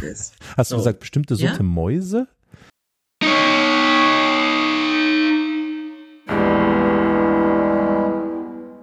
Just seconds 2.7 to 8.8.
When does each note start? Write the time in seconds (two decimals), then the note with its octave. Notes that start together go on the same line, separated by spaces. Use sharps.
3.23 D#4 C#5
6.29 A#1 E2 G2 G3 G#3 B3 E4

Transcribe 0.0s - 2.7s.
ist. Hast so. du gesagt, bestimmte Sorte ja? Mäuse?